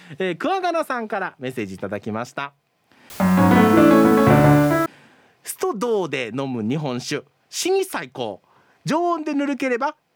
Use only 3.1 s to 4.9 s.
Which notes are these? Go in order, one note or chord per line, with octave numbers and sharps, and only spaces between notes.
F#2
G#2 C#4
B3
A3
E3 D4
A3 C#4
A3 B3
C#4
D2 D4
D3 D4
E4